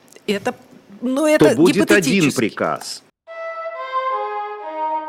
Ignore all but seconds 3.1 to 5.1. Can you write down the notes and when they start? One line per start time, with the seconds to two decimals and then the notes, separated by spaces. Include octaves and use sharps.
3.29 E5
3.76 C5
4.13 G#4
4.61 D#4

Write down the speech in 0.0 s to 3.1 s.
это, ну, это то будет один приказ.